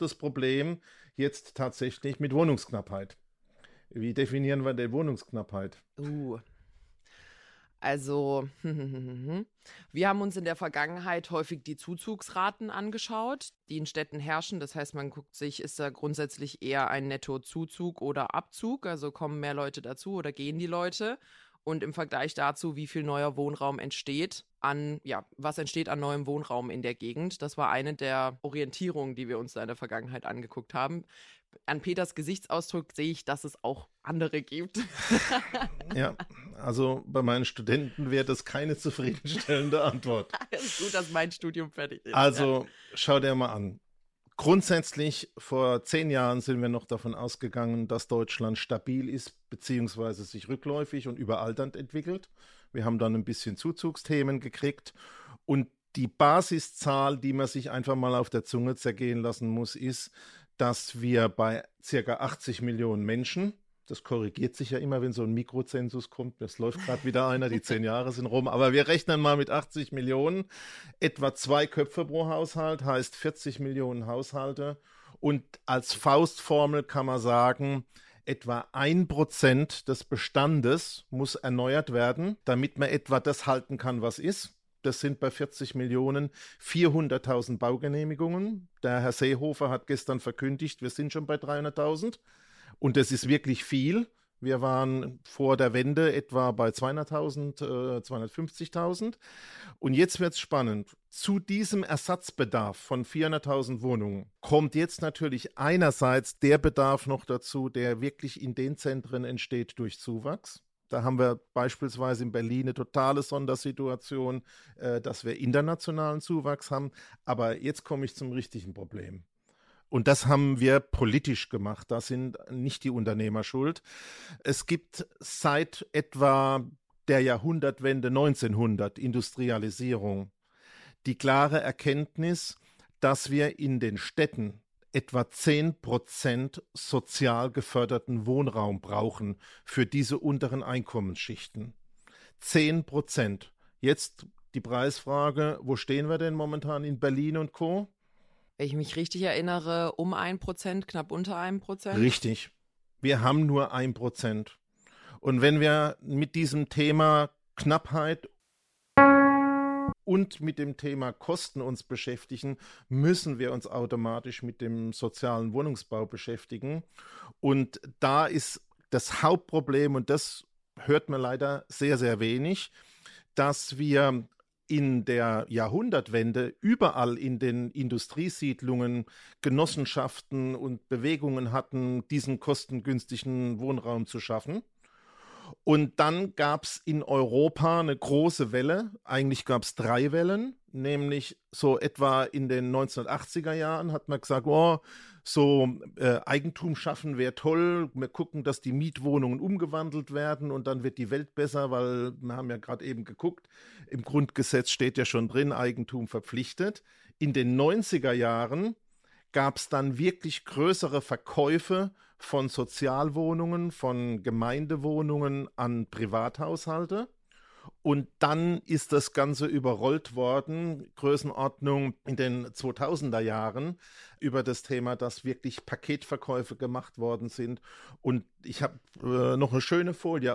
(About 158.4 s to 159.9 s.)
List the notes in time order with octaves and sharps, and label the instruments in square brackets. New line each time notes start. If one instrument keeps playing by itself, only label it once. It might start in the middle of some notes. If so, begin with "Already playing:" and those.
[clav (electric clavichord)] C#4